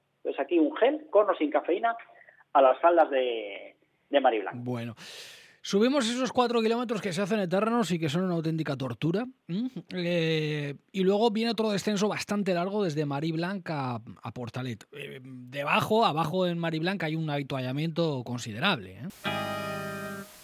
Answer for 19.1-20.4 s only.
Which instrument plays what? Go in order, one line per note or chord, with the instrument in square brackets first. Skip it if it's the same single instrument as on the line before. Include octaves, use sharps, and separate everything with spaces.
[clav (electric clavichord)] G#1 E4 G#5 [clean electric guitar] G3 G4 G#4 [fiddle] D#5